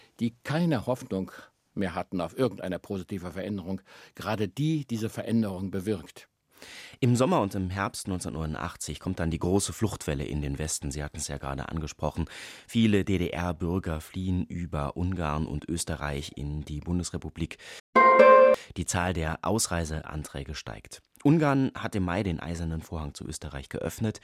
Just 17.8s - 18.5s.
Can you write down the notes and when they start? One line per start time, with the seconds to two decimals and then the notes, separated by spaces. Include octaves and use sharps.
17.95 F4 A#4 C5
18.19 C5 D5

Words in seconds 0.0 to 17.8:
die keine Hoffnung mehr hatten auf irgendeine positive Veränderung, gerade die diese Veränderung bewirkt. Im Sommer und im Herbst 1989 kommt dann die große Fluchtwelle in den Westen. Sie hatten es ja gerade angesprochen. Viele DDR-Bürger fliehen über Ungarn und Österreich in die Bundesrepublik.